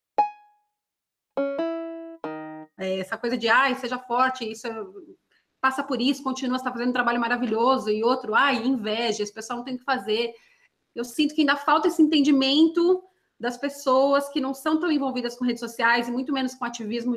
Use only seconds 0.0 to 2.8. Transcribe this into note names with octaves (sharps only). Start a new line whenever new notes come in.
G#5
C#4
E4
D#3